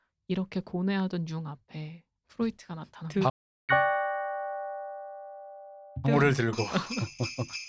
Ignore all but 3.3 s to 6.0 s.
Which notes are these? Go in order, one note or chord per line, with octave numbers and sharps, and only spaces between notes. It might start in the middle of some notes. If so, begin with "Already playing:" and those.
D5 G5 C#6 F#6 A#6 C#7